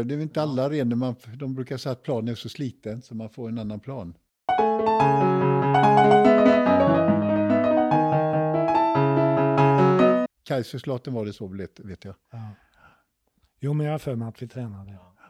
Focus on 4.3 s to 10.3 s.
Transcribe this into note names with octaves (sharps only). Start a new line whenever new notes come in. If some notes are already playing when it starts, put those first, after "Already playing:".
F#5
A3 G#5
A3
A5
C#3 G#5
F#3
C#3
C#3
F#5
G#3 G#5
F#5
G#3
F#5
B3 E5
D#5
B3 E5
D#5
F#2 D#5
C#5
E3
D#5
G#2
D#5
D#4
D#5
B3 E5
D#5
D#4
F#5
D#3 G#5
D#3
D#3
E4
G#5
E4 A5
C#3
E4
C#3
C#3 G#5
F#3
B3 D#5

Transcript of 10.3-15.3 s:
Kaiserslautern var det så vet, vet jag. Ja. Jo, men jag har för mig att vi tränade.